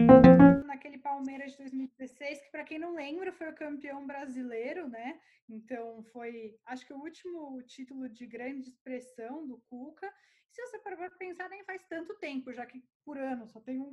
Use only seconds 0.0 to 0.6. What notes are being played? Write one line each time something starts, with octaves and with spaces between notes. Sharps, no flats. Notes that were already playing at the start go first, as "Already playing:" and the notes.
Already playing: E3 A#3
C4
F3 C4
C#4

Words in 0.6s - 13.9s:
naquele Palmeiras de 2016, que para quem não lembra foi o campeão brasileiro, né? Então foi, acho que o último título de grande expressão do Cuca. Se você para pensar, nem faz tanto tempo, já que por ano só tem um